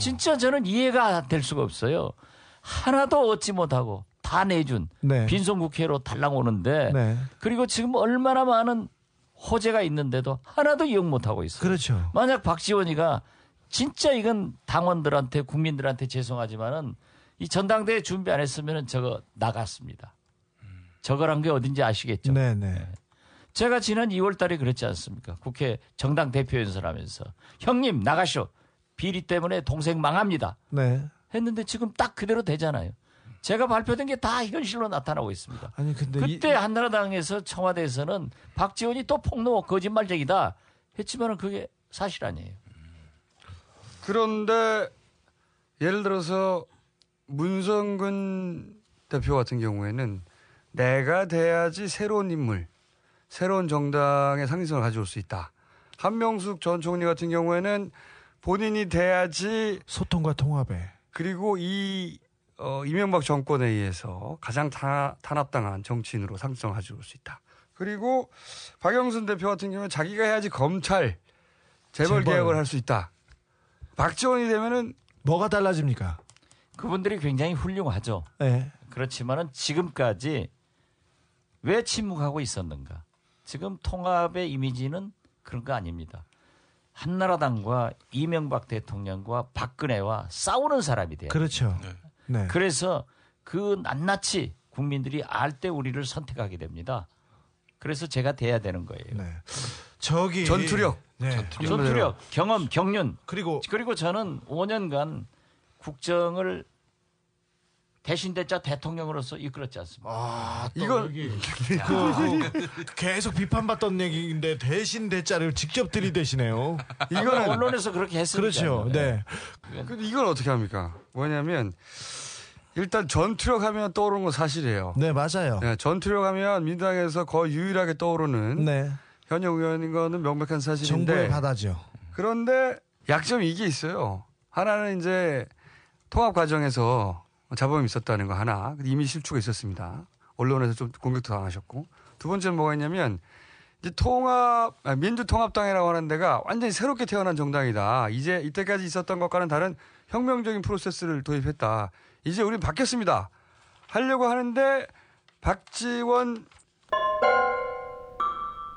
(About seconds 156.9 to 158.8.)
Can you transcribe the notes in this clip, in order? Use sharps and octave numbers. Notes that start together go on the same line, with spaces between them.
D#5 C6
B4 C5 D5 F#5 G5 C6
D6 E6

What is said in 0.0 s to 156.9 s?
진짜 저는 이해가 될 수가 없어요. 하나도 얻지 못하고 다 내준 네. 빈손 국회로 달랑 오는데 네. 그리고 지금 얼마나 많은 호재가 있는데도 하나도 이용 못하고 있어요. 그렇죠. 만약 박지원이가 진짜 이건 당원들한테 국민들한테 죄송하지만은 이 전당대회 준비 안 했으면은 저거 나갔습니다. 저거란 게 어딘지 아시겠죠? 네, 네. 제가 지난 2월 달에 그랬지 않습니까? 국회 정당 대표 연설하면서 형님 나가쇼. 비리 때문에 동생 망합니다. 네. 했는데 지금 딱 그대로 되잖아요. 제가 발표된 게 다 현실로 나타나고 있습니다. 아니 근데 그때 이- 한나라당에서 청와대에서는 박지원이 또 폭로 거짓말쟁이다 했지만은 그게 사실 아니에요. 그런데 예를 들어서 문성근 대표 같은 경우에는 내가 돼야지 새로운 인물, 새로운 정당의 상징성을 가져올 수 있다. 한명숙 전 총리 같은 경우에는 본인이 돼야지 소통과 통합에 그리고 이 어, 이명박 정권에 의해서 가장 타, 탄압당한 정치인으로 상징성을 가져올 수 있다. 그리고 박영순 대표 같은 경우는 자기가 해야지 검찰 재벌 재벌. 개혁을 할 수 있다. 박지원이 되면은 뭐가 달라집니까? 그분들이 굉장히 훌륭하죠. 네. 그렇지만은 지금까지 왜 침묵하고 있었는가? 지금 통합의 이미지는 그런 거 아닙니다. 한나라당과 이명박 대통령과 박근혜와 싸우는 사람이 돼요. 그렇죠. 네. 그래서 그 낱낱이 국민들이 알 때 우리를 선택하게 됩니다. 그래서 제가 돼야 되는 거예요. 네. 저기 전투력. 네. 전투력, 경험, 경륜. 그리고 그리고 저는 5년간 국정을 대신 대자 대통령으로서 이끌었지 않습니까? 아, 이걸 그, 계속 비판받던 얘기인데 대신 대자를 직접 들이대시네요. 이거는 언론에서 그렇게 했으니까. 그렇죠. 네. 근데 이건 어떻게 합니까? 뭐냐면 일단 전투력 하면 떠오르는 건 사실이에요. 네, 맞아요. 네, 전투력 하면 민주당에서 거의 유일하게 떠오르는 네. 현역 의원인 거는 명백한 사실인데 정보를 받아죠. 그런데 약점이 이게 있어요. 하나는 이제 통합 과정에서 잡음이 있었다는 거 하나 이미 실추가 있었습니다. 언론에서 좀 공격도 당하셨고 두 번째는 뭐가 있냐면 이제 통합 아, 민주통합당이라고 하는 데가 완전히 새롭게 태어난 정당이다. 이제 이때까지 있었던 것과는 다른 혁명적인 프로세스를 도입했다. 이제 우린 바뀌었습니다. 하려고 하는데 박지원